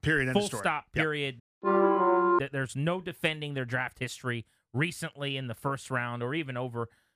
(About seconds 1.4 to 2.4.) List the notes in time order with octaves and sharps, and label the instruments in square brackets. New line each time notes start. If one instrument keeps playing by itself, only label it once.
[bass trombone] G3 [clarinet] F4
[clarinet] E4
[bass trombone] F#3 [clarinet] F4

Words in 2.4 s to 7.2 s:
That There's no defending their draft history recently in the first round or even over